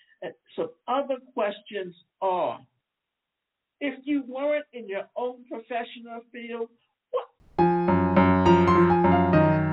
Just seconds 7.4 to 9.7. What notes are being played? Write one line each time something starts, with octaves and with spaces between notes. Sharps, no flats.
F3 G#5
F#2
F#2
F3 A#5
C6
F3
G#5
F#2
F5
D#3 D#5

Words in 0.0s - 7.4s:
And some other questions are, if you weren't in your own professional field, what